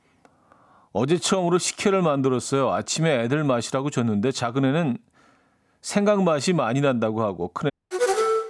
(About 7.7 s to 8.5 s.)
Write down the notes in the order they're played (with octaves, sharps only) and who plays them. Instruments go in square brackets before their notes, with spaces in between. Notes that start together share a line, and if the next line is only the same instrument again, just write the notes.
[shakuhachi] F#4
B4
G4
A4